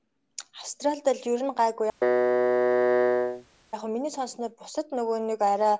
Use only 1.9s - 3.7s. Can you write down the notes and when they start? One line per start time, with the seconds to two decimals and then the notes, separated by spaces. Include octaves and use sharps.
2.02 B2